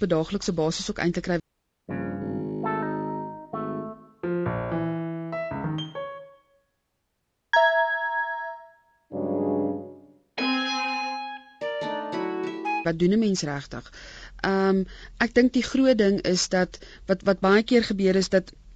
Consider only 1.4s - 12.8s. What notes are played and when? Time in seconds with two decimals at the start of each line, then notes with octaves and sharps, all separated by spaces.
1.89 A#1 G2 C#3
2.21 G#1
2.63 A3 A4
2.82 D#4
3.53 G#1 A3
4.23 F3
4.46 A#1
4.72 E3
5.32 E5
5.51 C#2
5.64 D#3
5.78 G7
5.95 C#5
7.53 E5 A#5 G#6
9.12 G2 C#3 F#3 G#3 D4
10.38 C4 G#5
11.61 A#4 D5
11.81 A3 D4 D#4
12.12 F#3 E4 F#4 B5
12.43 G4 E5
12.65 G#5